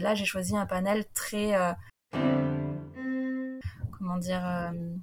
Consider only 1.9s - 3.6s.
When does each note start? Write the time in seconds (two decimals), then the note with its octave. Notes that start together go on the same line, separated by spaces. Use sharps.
2.13 F2 D3 G3 B3 C4 E4
2.95 C4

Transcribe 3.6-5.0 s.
comment dire